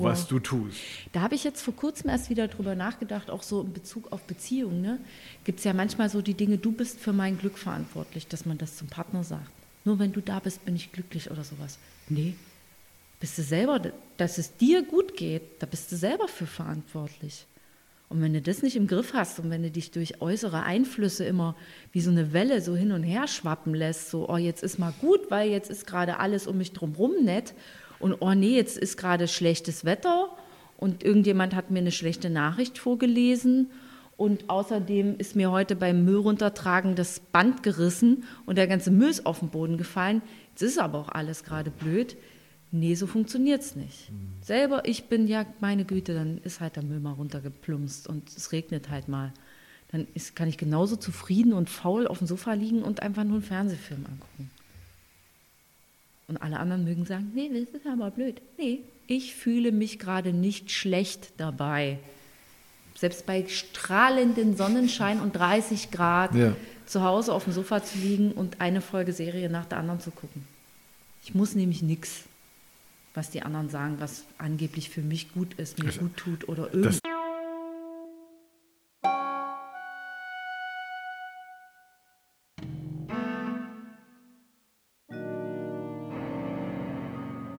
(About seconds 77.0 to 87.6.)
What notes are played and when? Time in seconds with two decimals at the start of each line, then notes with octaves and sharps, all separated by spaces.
77.05 E4
79.04 C#4 G5
79.74 F#5
82.58 F1 D#3
83.09 G3 A3 B3
85.11 A#2 D#3 F#3 A#3 D4 F#4 D#5
86.11 C#2 F#2 C3 C4
87.15 D#6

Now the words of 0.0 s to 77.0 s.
was du tust. Da habe ich jetzt vor kurzem erst wieder drüber nachgedacht, auch so in Bezug auf Beziehungen. Ne? Gibt es ja manchmal so die Dinge, du bist für mein Glück verantwortlich, dass man das zum Partner sagt. Nur wenn du da bist, bin ich glücklich oder sowas. Nee, bist du selber, dass es dir gut geht, da bist du selber für verantwortlich. Und wenn du das nicht im Griff hast und wenn du dich durch äußere Einflüsse immer wie so eine Welle so hin und her schwappen lässt, so, oh, jetzt ist mal gut, weil jetzt ist gerade alles um mich drumherum nett und oh nee, jetzt ist gerade schlechtes Wetter und irgendjemand hat mir eine schlechte Nachricht vorgelesen und außerdem ist mir heute beim Müll runtertragen das Band gerissen und der ganze Müll ist auf den Boden gefallen. Jetzt ist aber auch alles gerade blöd. Nee, so funktioniert's nicht. Selber, ich bin ja, meine Güte, dann ist halt der Müll mal runtergeplumpst und es regnet halt mal. Dann ist, kann ich genauso zufrieden und faul auf dem Sofa liegen und einfach nur einen Fernsehfilm angucken. Und alle anderen mögen sagen, nee, das ist aber blöd. Nee, ich fühle mich gerade nicht schlecht dabei. Selbst bei strahlenden Sonnenschein und 30 Grad Ja. zu Hause auf dem Sofa zu liegen und eine Folge Serie nach der anderen zu gucken. Ich muss nämlich nichts, was die anderen sagen, was angeblich für mich gut ist, mir gut tut oder irgendwas